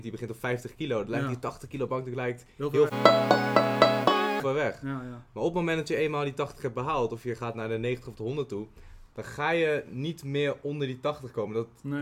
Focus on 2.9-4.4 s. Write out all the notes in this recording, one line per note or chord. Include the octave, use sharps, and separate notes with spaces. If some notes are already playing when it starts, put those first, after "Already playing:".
Already playing: B2 G#3 C#4
E5
F#5
E5
E5
G#3 C#4 F#4 G#4 D#5